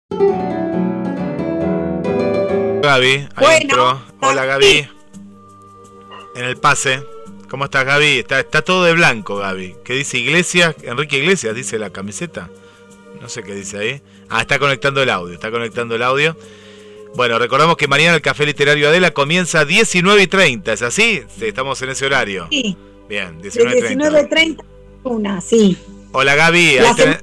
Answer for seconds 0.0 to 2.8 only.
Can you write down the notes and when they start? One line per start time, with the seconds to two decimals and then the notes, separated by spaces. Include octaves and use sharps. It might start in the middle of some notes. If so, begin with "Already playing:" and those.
0.11 A4
0.20 G4
0.28 B2 F#3 A3 F#4
0.39 D4
0.50 E4
0.72 B2 F#3 A3
1.05 C#4
1.16 E2 D3 F#3 B3 D4
1.39 E4
1.60 E2 D3 F#3 B3
2.04 A2 G3 B3 B4
2.19 D5
2.34 D5
2.48 A2 G3 B3 C#5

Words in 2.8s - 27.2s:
Gaby. bueno, Hola Gaby. En el pase. ¿Cómo estás Gaby? Está, está todo de blanco Gaby. ¿Qué dice Iglesias? Enrique Iglesias dice la camiseta. No sé qué dice ahí. Ah, está conectando el audio, está conectando el audio. Bueno, recordamos que mañana el Café Literario Adela comienza a 19 y 30, ¿es así? Sí, estamos en ese horario. Sí. Bien, 19 y 30. 19 y 30, una, sí. Hola Gaby, ahí,